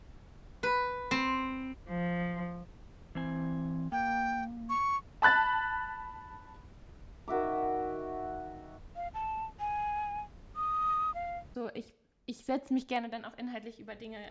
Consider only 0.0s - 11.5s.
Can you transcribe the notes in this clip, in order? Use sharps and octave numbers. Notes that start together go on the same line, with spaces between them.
B4
C4
F3
E3 C4 G#5
A#3 G5
C#6
A5 B5 F#6 A6
D#3 F#4 E5 D6
F5
A5
G#5
D#6
F5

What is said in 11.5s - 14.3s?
So, ich, ich setze mich gerne dann auch inhaltlich über Dinge.